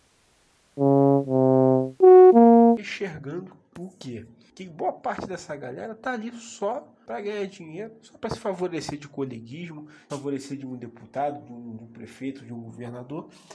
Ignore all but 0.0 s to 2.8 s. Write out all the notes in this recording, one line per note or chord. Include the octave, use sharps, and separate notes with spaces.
C#3
C3
F#4
A#3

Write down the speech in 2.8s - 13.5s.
enxergando o quê? Que boa parte dessa galera tá ali só para ganhar dinheiro, só para se favorecer de coleguismo, favorecer de um deputado, de um, de um prefeito, de um governador,